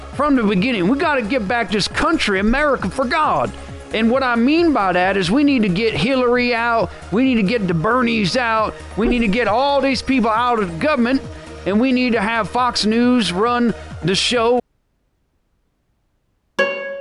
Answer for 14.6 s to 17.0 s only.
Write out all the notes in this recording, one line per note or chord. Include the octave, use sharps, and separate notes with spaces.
C#5